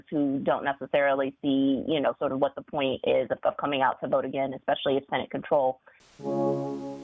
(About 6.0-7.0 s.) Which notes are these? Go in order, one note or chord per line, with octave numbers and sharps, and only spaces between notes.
C#3 G#3 C#4 F4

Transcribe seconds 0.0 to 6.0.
who don't necessarily see, you know, sort of what the point is of, of coming out to vote again, especially if Senate control